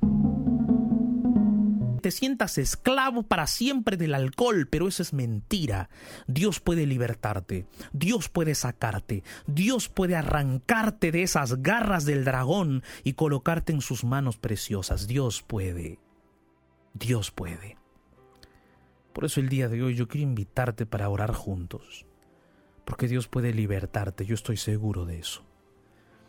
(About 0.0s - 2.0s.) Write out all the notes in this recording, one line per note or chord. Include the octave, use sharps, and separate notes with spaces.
E1 D#2 D3 G#3 A#3
B3
A#3 C4
A3 B3
A#3
A3 B3
A3 B3
B3
G#3 A#3
B2